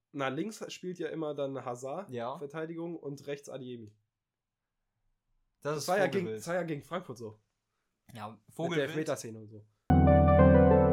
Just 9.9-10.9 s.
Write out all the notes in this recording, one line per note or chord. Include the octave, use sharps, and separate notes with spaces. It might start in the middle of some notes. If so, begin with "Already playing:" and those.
Already playing: E2 D3 F#3 C4 F#5
D5
D5
E2 D3 F#3 C4 C5
B4
A4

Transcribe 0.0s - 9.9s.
Na, links spielt ja immer dann Hazard, Ja. Verteidigung, und rechts Adiemi. Das, Das ist war, ja gegen, das war ja gegen Frankfurt so. ja, Mit der. Elfmeterszene und so.